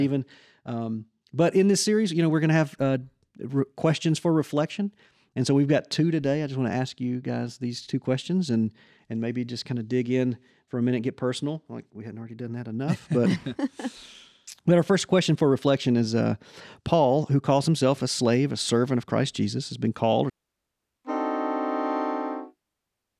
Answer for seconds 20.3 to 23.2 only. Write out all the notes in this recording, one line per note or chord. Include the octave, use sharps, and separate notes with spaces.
C4 D4 D#4 F#4 A4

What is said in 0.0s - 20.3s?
even. Um, but in this series, you know, we're going to have uh, re- questions for reflection. And so we've got two today. I just want to ask you guys these two questions and and maybe just kind of dig in for a minute, get personal. Like we hadn't already done that enough, but but our first question for reflection is uh, Paul, who calls himself a slave, a servant of Christ Jesus, has been called or